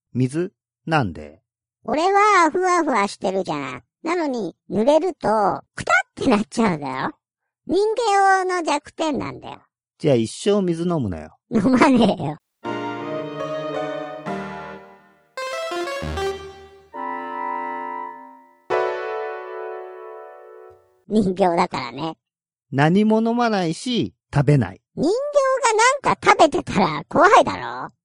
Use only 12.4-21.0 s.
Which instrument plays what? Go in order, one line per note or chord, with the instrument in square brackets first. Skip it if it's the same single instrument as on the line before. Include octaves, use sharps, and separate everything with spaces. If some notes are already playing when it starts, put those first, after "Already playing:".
[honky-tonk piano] A#2 G#3 [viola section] D4 F5 A#5
[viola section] D3 D#3 D#5
[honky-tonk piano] C#5
C5 D5 F#5
D#2 G3 F5
[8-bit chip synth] C5
E5
F4
C#5
D#2
G4
[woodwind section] D3 C4 F4 A#5 B5
[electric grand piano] F#4 A4 B4 C#5 D5 E5